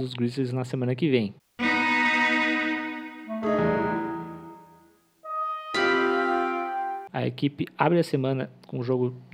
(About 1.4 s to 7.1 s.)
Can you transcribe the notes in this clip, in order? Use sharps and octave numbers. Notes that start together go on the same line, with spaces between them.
B3 D#4
A3
A3 D#4 G#4
E2 G3
E4
D#5
C4 F4 G4 F5 B5
G5